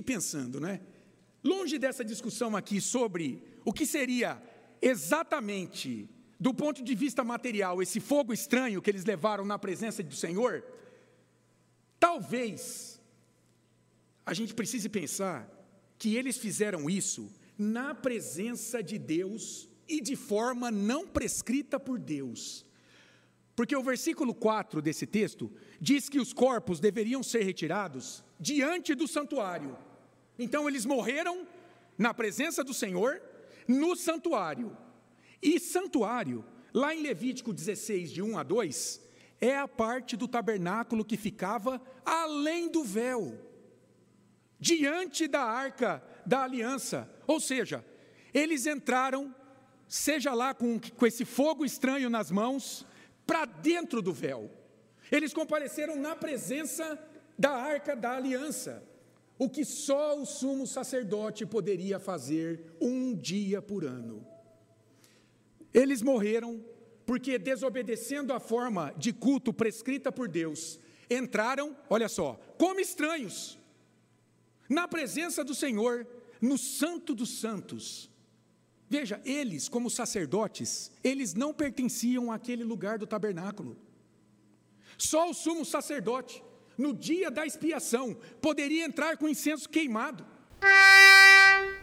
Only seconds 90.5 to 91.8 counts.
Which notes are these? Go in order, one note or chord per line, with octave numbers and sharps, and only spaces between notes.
G4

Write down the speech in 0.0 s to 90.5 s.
pensando, né? Longe dessa discussão aqui sobre o que seria exatamente, do ponto de vista material, esse fogo estranho que eles levaram na presença do Senhor, talvez a gente precise pensar que eles fizeram isso na presença de Deus e de forma não prescrita por Deus. Porque o versículo 4 desse texto diz que os corpos deveriam ser retirados diante do santuário. Então eles morreram na presença do Senhor, no santuário. E santuário, lá em Levítico 16, de 1 a 2, é a parte do tabernáculo que ficava além do véu, diante da arca da aliança. Ou seja, eles entraram, seja lá com, com esse fogo estranho nas mãos, para dentro do véu. Eles compareceram na presença da arca da aliança, o que só o sumo sacerdote poderia fazer um dia por ano. Eles morreram porque, desobedecendo a forma de culto prescrita por Deus, entraram, olha só, como estranhos, na presença do Senhor, no Santo dos Santos. Veja, eles, como sacerdotes, eles não pertenciam àquele lugar do tabernáculo. Só o sumo sacerdote, no dia da expiação, poderia entrar com incenso queimado.